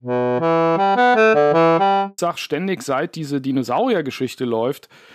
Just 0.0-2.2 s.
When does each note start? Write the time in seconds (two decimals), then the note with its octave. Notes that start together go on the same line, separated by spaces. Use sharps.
0.01 B2
0.39 E3
0.77 G3
0.96 B3
1.15 A3
1.35 D3
1.53 E3
1.80 G3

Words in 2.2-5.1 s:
sag ständig, seit diese Dinosaurier-Geschichte läuft,